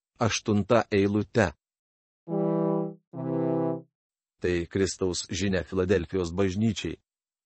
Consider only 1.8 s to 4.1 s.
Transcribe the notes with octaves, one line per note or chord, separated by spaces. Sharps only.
E3 G3
C3 E3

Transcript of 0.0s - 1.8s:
8 eilute.